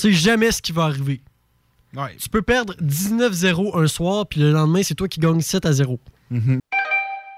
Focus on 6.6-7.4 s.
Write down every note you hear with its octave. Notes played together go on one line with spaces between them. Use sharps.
G5
G6
D#5
G5